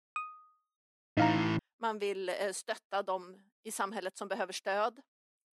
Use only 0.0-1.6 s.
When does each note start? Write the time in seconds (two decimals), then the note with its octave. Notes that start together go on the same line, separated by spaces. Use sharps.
0.16 D#6
1.17 A2 E3 D#4 F5 A#5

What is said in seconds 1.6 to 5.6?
man vill eh, stötta dem i samhället som behöver stöd.